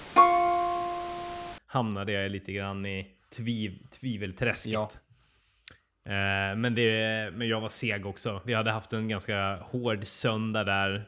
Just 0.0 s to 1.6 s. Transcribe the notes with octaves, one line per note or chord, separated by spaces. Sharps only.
F4 C#6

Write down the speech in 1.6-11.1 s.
hamnade jag lite grann i tviv, tvivelträsket. ja. Eh, men, det, men jag var seg också. Vi hade haft en ganska hård söndag där.